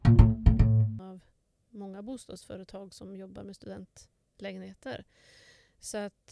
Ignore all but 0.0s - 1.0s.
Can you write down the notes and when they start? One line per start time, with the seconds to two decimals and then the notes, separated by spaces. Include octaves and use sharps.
0.05 A#2
0.19 A2
0.46 A2
0.59 A2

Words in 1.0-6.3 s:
av många bostadsföretag som jobbar med studentlägenheter. Så att